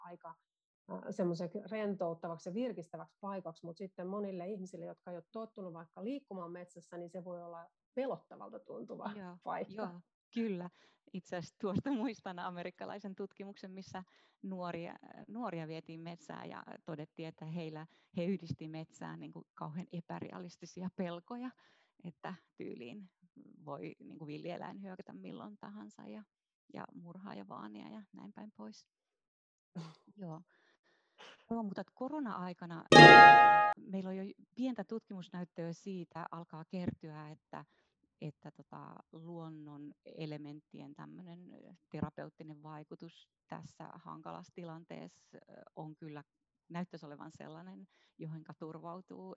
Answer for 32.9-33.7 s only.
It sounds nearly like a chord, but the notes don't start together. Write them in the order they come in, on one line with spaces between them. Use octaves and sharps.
D#5 G#5 F5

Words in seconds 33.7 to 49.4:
meillä on jo pientä tutkimusnäyttöä siitä, alkaa kertyä, että, että tota, luonnon elementtien tämmöinen terapeuttinen vaikutus tässä hankalassa tilanteessa on kyllä näyttäisi olevan sellainen, johon turvautuu